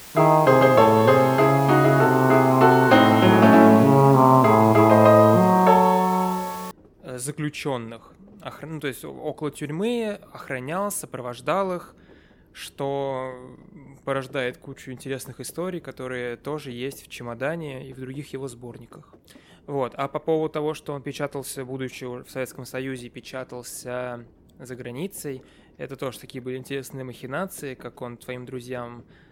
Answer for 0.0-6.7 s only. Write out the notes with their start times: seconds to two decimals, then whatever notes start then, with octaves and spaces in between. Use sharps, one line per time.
0.16 D#3 E4 G#4
0.47 C3 G#4 C5
0.61 G#4 C5
0.77 A2 A4 C#5
1.07 C3 G#4 C5
1.38 C#3 E4 G#4
1.68 D#4 F#4
1.84 E4 G#4
2.00 C3 F#4 A4
2.30 E4 G#4
2.61 F#4 A4
2.91 A2 C4 D#4
3.22 A2 F#3
3.32 G#3
3.42 A3 C#4
3.52 A2 C#4 E4
3.83 C#3
4.14 C3
4.44 A2 E4 G#4
4.74 A2 E4 G#4
4.90 C5 D#5
5.05 C5 D#5
5.37 F#3
5.67 A4 C#5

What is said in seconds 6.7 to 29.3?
э, заключенных. Охр- ну, то есть около тюрьмы охранял, сопровождал их, что порождает кучу интересных историй, которые тоже есть в «Чемодане» и в других его сборниках. Вот. А по поводу того, что он печатался, будучи в Советском Союзе, печатался за границей, это тоже такие были интересные махинации, как он твоим друзьям